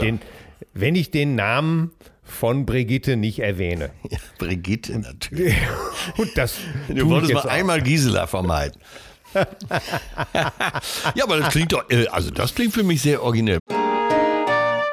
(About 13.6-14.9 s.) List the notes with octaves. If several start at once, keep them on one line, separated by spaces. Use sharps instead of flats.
G3 A3 A#3 D4 G#4 A#5
D4 D#4
A#2 D5 F#5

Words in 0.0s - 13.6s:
den, wenn ich den Namen von Brigitte nicht erwähne. ja Brigitte natürlich. Und das Du wolltest mal auch. einmal Gisela vermeiden. ja, aber das klingt doch, äh, also das klingt für mich sehr originell.